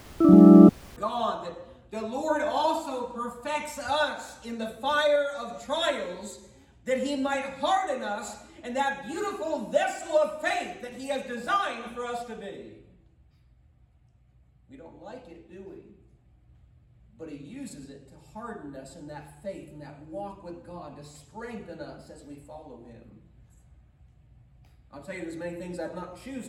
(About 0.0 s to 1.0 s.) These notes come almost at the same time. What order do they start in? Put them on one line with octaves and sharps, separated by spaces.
E4 D4 F#3 G#3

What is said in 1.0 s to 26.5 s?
God that the Lord also perfects us in the fire of trials that He might harden us in that beautiful vessel of faith that He has designed for us to be. We don't like it, do we? But He uses it to harden us in that faith and that walk with God, to strengthen us as we follow Him. I'll tell you, there's many things I'd not choose